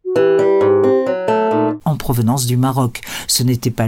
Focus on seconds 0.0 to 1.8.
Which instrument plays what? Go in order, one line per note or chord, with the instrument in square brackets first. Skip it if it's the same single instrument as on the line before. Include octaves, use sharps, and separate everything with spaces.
[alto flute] F#4
[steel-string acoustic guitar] E3 [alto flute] G4
[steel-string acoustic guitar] G3
G#2
C4
F#3
A3
[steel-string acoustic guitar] A#2 [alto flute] D#4